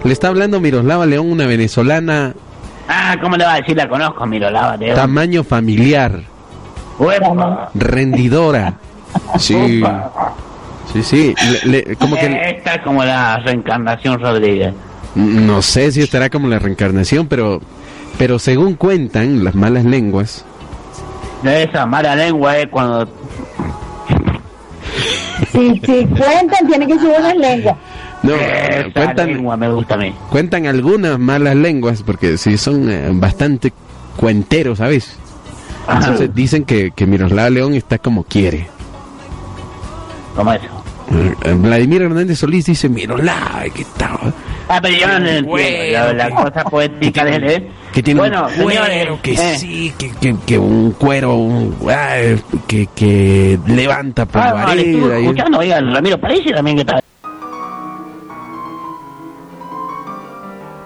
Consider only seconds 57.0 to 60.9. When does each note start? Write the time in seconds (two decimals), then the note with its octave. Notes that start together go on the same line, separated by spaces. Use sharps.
57.24 G#2 D#6
57.42 B3 D6
57.53 C#6
57.59 F#3 D6
57.77 D#3
57.95 A2
58.12 A2
58.30 B1 C#6
58.42 C#6
58.47 E3
58.53 C6
58.65 E3 C6
58.83 E3 B5
59.01 C#3
59.19 E3
59.36 F2
59.54 C4
59.61 B5
59.72 D3 C6
59.89 C4 C#6
60.07 G3 D6
60.24 A#3
60.43 G3
60.60 D#2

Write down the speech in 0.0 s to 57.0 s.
Le está hablando Miroslava León, una venezolana Ah, ¿cómo le va a decir? La conozco, Mirolava, Teo. Tamaño familiar, Uepa. rendidora. Sí, sí, sí. le- le- como que Esta es como la reencarnación Rodríguez. no sé si estará como la reencarnación, pero pero según cuentan las malas lenguas, Esa mala lengua es cuando... Si, si cuentan, tiene que ser buenas lenguas. no, Esa cuentan lengua me gusta a mí. cuentan algunas malas lenguas porque sí son eh, bastante cuenteros, ¿sabes? Entonces dicen que, que Miroslava León está como quiere. Como eso. Eh, Vladimir Hernández Solís dice, Miroslava, ¿qué tal? Ah, pero yo no entiendo la, la cosa poética de él. Que tiene bueno, un cuero, señores, que eh, sí, que, que, que un cuero un- ah, que, que levanta por Ah, la y- escuchando, oiga, el Ramiro parece también que estaba